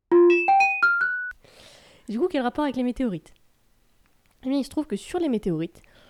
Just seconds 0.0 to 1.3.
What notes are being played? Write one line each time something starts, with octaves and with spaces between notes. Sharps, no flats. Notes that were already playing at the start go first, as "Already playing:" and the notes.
F4
E7
G5
D#7
F6
F#6